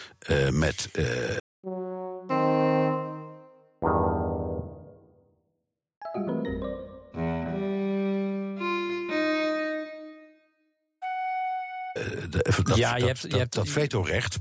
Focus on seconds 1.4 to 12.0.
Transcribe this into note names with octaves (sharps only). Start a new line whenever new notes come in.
F#3
D#3 C4
E2 G2 D#3
E5 G#5
G3 G#3 F4 F#4 D#5
E3 G3 A3 C4 A#4 B4
G#1 F2 G3 C4 A#4 A#6
C5 D5
E2
G3
F4
D#4
F#5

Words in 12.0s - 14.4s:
de, dat, ja, je hebt, je hebt, dat vetorecht.